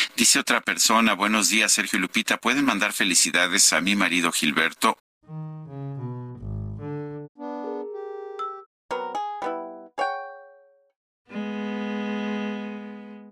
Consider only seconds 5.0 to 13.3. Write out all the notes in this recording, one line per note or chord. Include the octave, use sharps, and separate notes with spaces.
D#3
C#3
B2
G#1
D3
B3 D4
G#4 A#4
G4
E6
F#3 B3 C4 A#4
G#4
G3 B3 E4
G#4 C#5 F#5 G5
G#3 B3